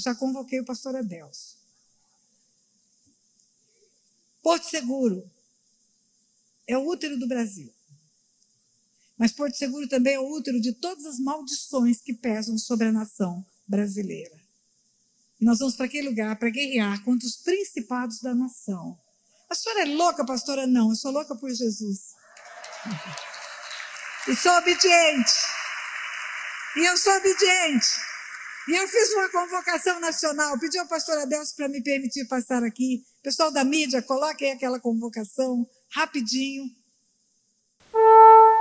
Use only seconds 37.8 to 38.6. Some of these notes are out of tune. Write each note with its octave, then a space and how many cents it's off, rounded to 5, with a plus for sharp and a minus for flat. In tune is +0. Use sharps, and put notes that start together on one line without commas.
A4 +15